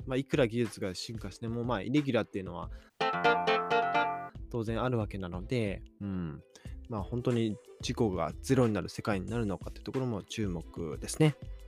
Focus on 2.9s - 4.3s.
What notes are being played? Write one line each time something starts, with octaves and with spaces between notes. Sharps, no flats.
A3 C4
F2
A#3 D4
F2 A3 C4
A#3 D4
C3
A#3 D4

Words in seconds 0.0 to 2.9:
まあ、いくら技術が進化しても、まあ、イレギュラーっていうのは